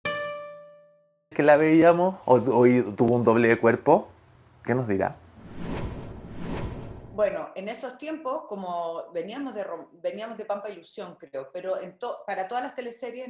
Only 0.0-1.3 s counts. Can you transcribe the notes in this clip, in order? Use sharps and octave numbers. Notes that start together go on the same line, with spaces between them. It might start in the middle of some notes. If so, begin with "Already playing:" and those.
D5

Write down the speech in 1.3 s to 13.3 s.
que la veíamos? ¿O, tuvo un doble de cuerpo? ¿Qué nos dirá? Bueno, en esos tiempos, como veníamos de, veníamos de Pampa Ilusión, creo, pero para todas las teleseries